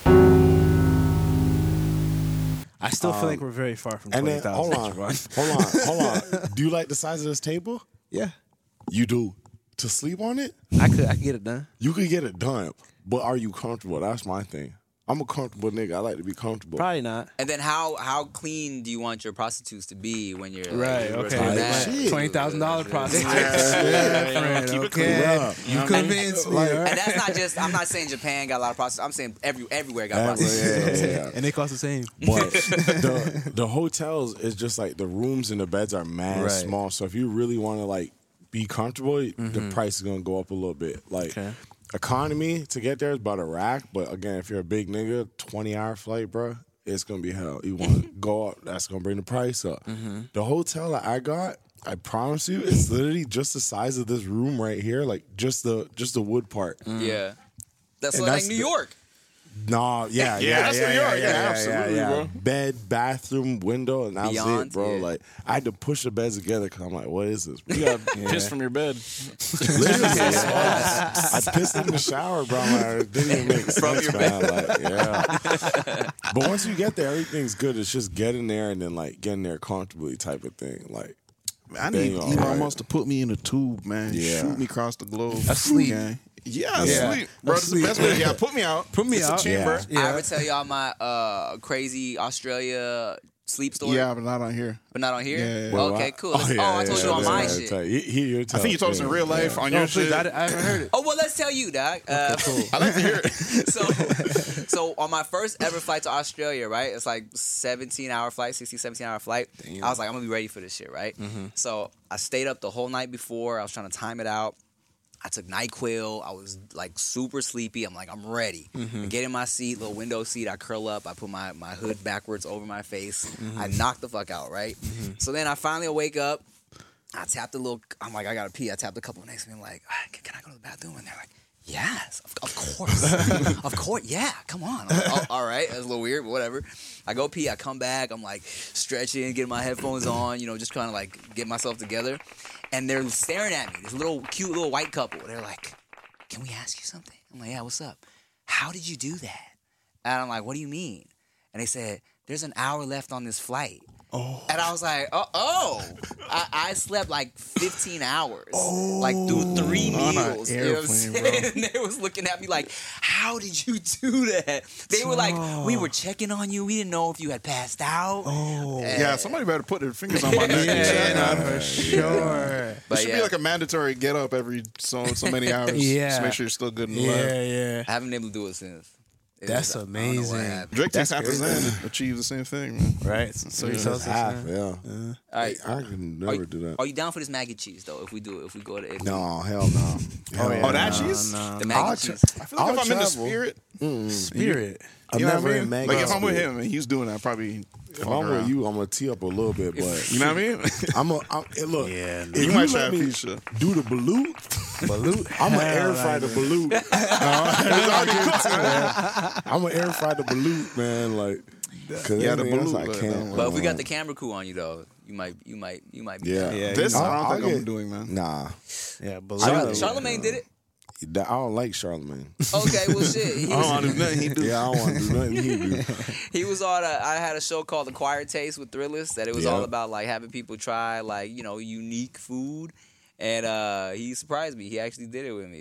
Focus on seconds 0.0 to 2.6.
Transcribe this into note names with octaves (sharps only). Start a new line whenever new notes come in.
G#1 F2 F#3 C4 G4